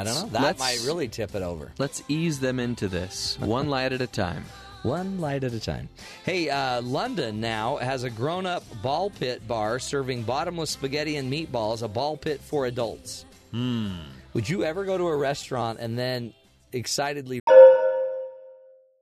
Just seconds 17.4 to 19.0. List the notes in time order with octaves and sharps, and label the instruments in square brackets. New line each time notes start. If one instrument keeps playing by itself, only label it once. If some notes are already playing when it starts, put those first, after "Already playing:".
[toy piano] B4 C5 D#5 A#5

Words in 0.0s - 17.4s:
don't know. That let's, might really tip it over. Let's ease them into this, one light at a time. One light at a time. Hey, uh, London now has a grown up ball pit bar serving bottomless spaghetti and meatballs, a ball pit for adults. Hmm. Would you ever go to a restaurant and then excitedly